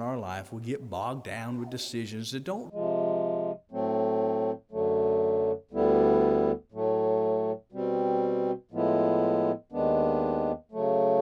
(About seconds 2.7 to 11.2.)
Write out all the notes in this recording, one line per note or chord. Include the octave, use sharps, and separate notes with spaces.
C3 F3 G#3
A2 F#3 A3 C4
F#2 D3 F#3 A3
D2 D3 G3 B3 E4
A2 F#3 A3
B2 G3 C4
A2 F3 G#3 B3 E4
D#2 D#3 G#3 B3 D4
C#3 F#3 A3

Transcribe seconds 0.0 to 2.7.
our life we get bogged down with decisions that don't